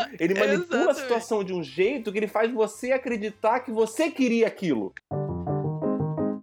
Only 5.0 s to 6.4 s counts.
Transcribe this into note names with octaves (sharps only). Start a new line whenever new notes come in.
D3 G3 D4
F2
D3 G3 D4
D#3
G#3 C4 D#4
D#3
G#3 C4 D#4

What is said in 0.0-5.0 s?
ele manipula a exatamente. situação de um jeito que ele faz você acreditar que você queria aquilo.